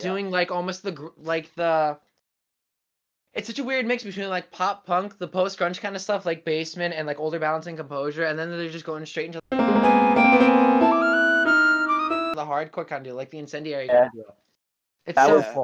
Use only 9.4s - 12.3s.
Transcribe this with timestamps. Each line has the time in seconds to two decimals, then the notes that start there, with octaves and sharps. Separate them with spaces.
9.52 C4
9.59 A#3
9.68 G#3
9.76 A#3
9.83 B3 G#5
10.16 A#3 G5
10.24 C4
10.32 B3
10.40 C4 G5
10.48 G#5
10.81 E4 A5
10.91 D6
11.02 F6
11.13 F#6
11.45 D#4 F6
11.88 D6
11.99 D#6
12.10 E4 E6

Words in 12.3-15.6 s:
the hardcore kind of deal, like the incendiary kind of deal. It's that so was cool.